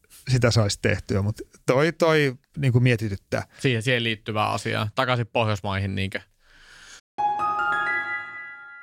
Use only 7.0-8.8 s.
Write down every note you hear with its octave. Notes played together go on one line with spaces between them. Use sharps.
G#5
D#6
F6
G#6
B6